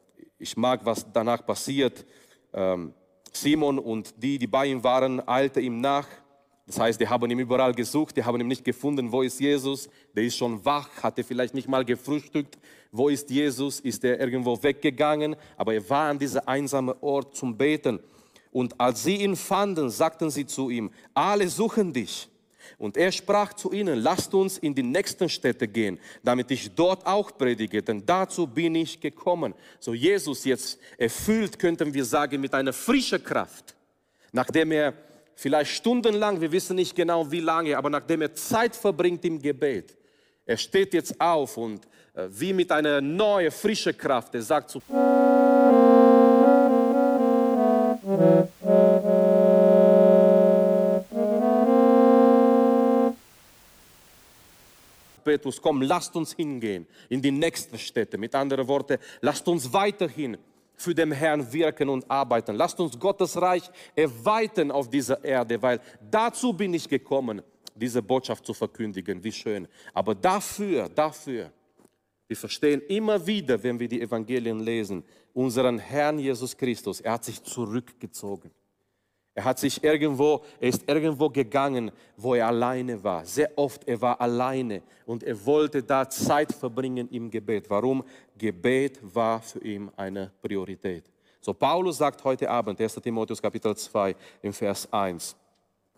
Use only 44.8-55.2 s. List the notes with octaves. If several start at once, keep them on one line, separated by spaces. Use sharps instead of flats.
B3 C#4
A#3 C4
B3 C#4
A#3 C4
B3 C#4
A#3 C4
A3 B3
G3
E3 F#3
F#3 G#3
F#3 G#3
G#3 A#3
A#3
A3 B3
A#3 C4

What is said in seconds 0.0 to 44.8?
ich mag, was danach passiert. Ähm, Simon und die, die bei ihm waren, eilte ihm nach das heißt, die haben ihn überall gesucht, die haben ihn nicht gefunden, wo ist Jesus? Der ist schon wach, hatte vielleicht nicht mal gefrühstückt. Wo ist Jesus? Ist er irgendwo weggegangen? Aber er war an diesem einsamen Ort zum Beten. Und als sie ihn fanden, sagten sie zu ihm, alle suchen dich. Und er sprach zu ihnen, lasst uns in die nächsten Städte gehen, damit ich dort auch predige, denn dazu bin ich gekommen. So Jesus jetzt erfüllt, könnten wir sagen, mit einer frischen Kraft, nachdem er vielleicht stundenlang, wir wissen nicht genau wie lange, aber nachdem er Zeit verbringt im Gebet, er steht jetzt auf und äh, wie mit einer neuen, frischen Kraft, er sagt zu